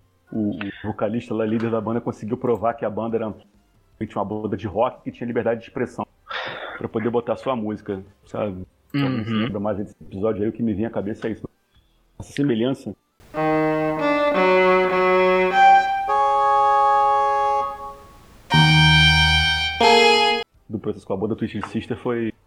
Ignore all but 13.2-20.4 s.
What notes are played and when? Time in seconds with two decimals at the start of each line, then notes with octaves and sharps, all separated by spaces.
13.35 D#3
13.99 D4
14.34 F#3
14.90 F#3
15.53 G5
16.08 G#4 C#5
18.52 D#2 F#5 G5 A#5
19.81 A#3 G#4 A4 G#5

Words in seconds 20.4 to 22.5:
do processo com a banda Twisted Sister foi,